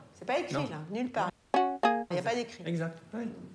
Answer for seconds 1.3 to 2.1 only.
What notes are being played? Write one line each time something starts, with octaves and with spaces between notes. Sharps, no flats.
C#4 F#4
A#3 G#4